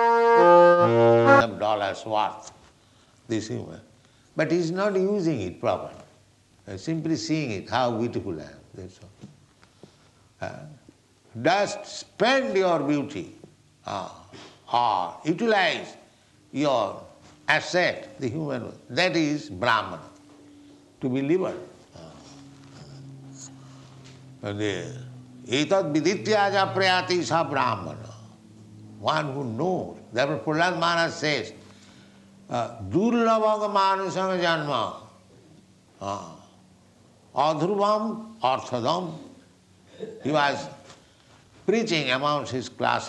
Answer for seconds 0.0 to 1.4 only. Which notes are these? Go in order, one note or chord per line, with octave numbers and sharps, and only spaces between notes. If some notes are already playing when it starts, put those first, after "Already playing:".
Already playing: A#3
F3
A#2
C#4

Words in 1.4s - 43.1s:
of dollars worth, this human. But he is not using it properly. Uh, simply seeing it, how beautiful I am, that's all. Uh, just spend your beauty ah, or utilize your asset, the human world. That is Brahmana, to be liberal. Ah. And eh, etad vidityaja prayati brahmana. One who knows. Therefore Prahlad Maharaj says, ah, Durlavaga manusana janma, adhruvam arthadam. He was preaching amongst his class